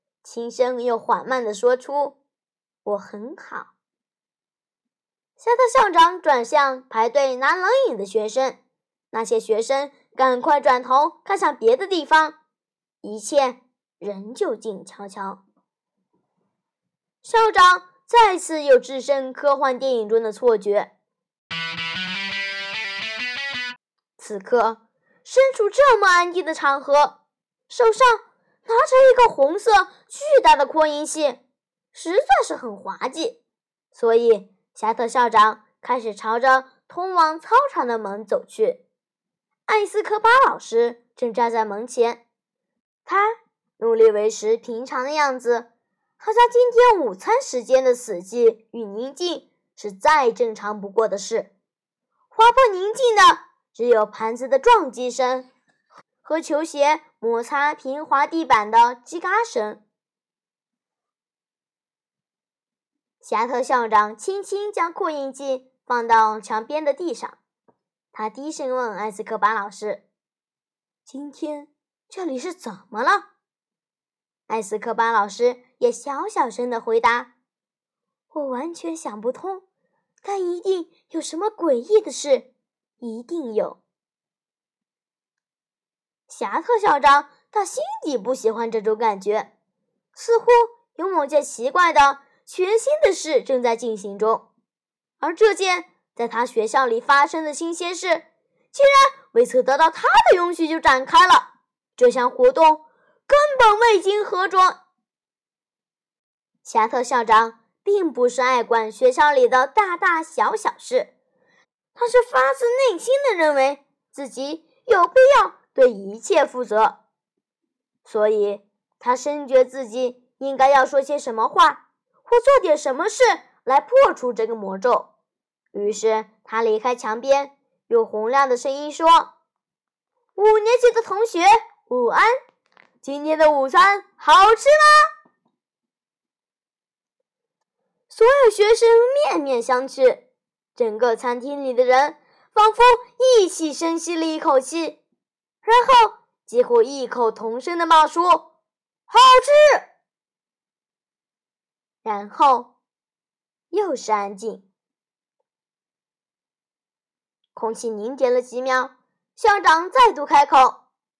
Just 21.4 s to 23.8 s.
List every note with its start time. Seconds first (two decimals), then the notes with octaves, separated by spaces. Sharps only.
21.52 E3
21.79 E3
21.96 F#3
22.08 F#3
22.14 G3
22.32 G3
22.74 A3
22.84 G3
23.02 A3
23.20 B3
23.38 C#4
23.54 B3